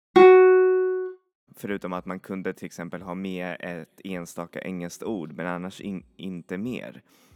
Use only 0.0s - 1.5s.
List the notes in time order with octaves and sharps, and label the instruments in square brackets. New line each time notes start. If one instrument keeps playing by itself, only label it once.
[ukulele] F#4